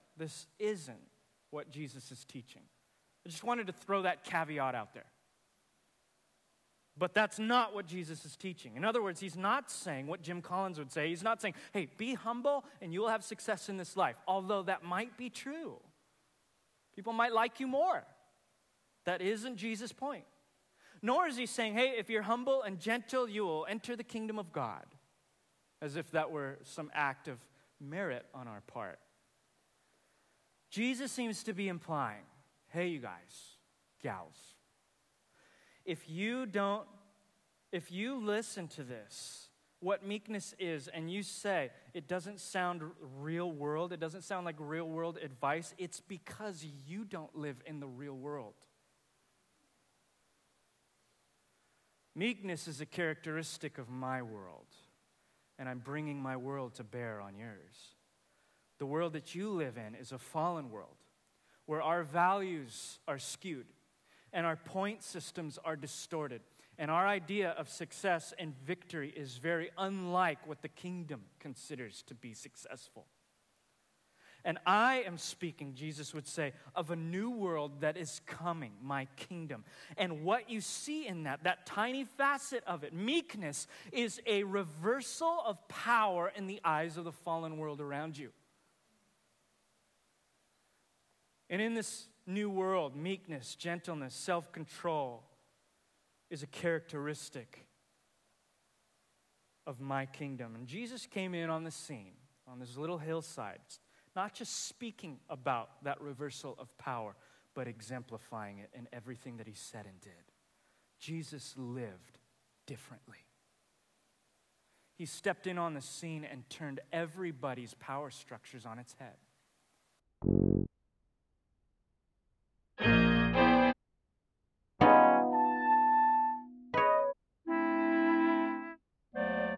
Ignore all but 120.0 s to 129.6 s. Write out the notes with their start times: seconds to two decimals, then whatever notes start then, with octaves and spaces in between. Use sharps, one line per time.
120.22 F#1
122.80 A#1 A#2 A#3 D#5 G6 G#6
123.35 B3 E4 G#4 C5 D5 G5
124.81 G3 B3 C#4 D#4 F4 G#5
125.33 A5
126.74 B4 C#5 D#5
127.47 A3 C4 D4 E4
129.15 D#2 F#3 A3 B3 C5 D5